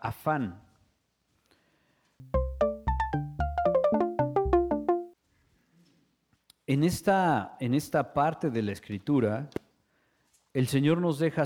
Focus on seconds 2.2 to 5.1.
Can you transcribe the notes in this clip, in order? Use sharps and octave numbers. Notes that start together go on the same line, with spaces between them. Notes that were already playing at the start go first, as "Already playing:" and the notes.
Already playing: C3
C2 C5
A3 D5
C2 A5
A5
D3 G5
D2 F5
F5
F3 D5
C5
D5
A3 D4
F4
C3 D4
G4
C2
F4
A3 D4
F4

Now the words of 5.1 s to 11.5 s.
En esta, en esta parte de la escritura, el Señor nos deja